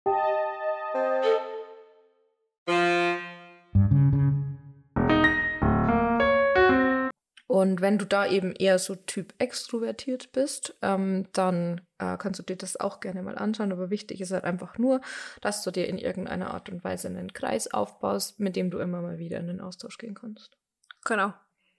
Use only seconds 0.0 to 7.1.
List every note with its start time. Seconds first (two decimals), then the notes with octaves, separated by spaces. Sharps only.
0.06 G4 D#5 G5 A5
0.95 C4
1.23 A4
2.69 F3
3.75 G2
3.91 C#3
4.13 C#3
4.96 E1
5.09 D#4
5.24 A#6
5.62 D1
5.88 A#3
6.20 C#5
6.55 F#4
6.69 C4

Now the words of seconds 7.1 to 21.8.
und wenn du da eben eher so Typ extrovertiert bist, ähm, dann äh, kannst du dir das auch gerne mal anschauen. Aber wichtig ist halt einfach nur, dass du dir in irgendeiner Art und Weise einen Kreis aufbaust, mit dem du immer mal wieder in den Austausch gehen kannst. Genau.